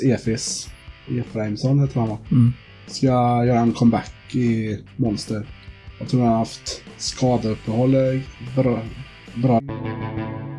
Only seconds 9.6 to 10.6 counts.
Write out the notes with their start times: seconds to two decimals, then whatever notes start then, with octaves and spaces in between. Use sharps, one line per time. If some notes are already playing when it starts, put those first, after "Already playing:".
Already playing: C#3
9.69 A2
9.77 B3
9.85 A2
10.01 A2 C#3
10.17 A2
10.26 C#3